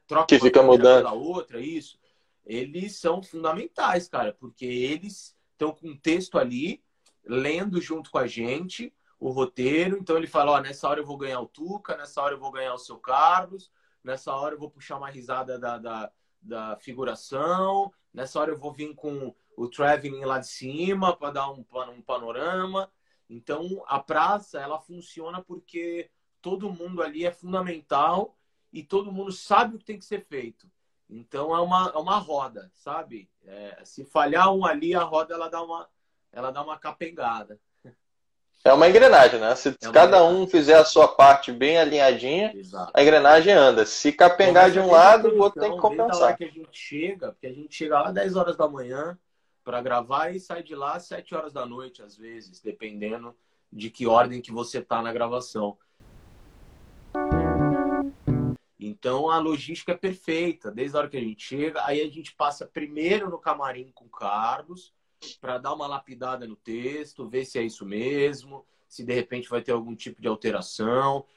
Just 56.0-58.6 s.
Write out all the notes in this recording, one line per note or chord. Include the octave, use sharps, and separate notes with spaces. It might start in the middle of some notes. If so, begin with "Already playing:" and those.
D4 F#4
D#2 D#3 E3
D3 C4
C#4
F1 B2 D3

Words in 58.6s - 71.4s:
Então a logística é perfeita, desde a hora que a gente chega, aí a gente passa primeiro no camarim com o Carlos para dar uma lapidada no texto, ver se é isso mesmo, se de repente vai ter algum tipo de alteração.